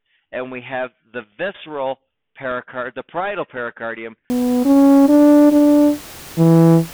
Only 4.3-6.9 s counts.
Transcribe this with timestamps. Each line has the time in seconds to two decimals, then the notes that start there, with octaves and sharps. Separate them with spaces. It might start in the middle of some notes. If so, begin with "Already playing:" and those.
Already playing: B3
4.65 C#4
5.08 D4
5.52 D4
6.38 E3